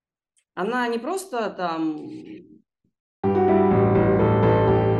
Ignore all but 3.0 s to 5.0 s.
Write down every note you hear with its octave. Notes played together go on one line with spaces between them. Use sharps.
G2 G4
F#4
G3 E4
A1
A1
A1 A4
A1 A4
A1 G4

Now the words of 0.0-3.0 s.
Она не просто там